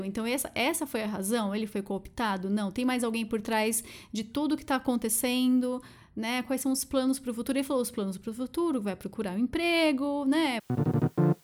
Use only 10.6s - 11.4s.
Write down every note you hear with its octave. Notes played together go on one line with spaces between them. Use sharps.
B2
A#2 D3
B2 D#3
A#2 D3
B2 D#3
D3 F3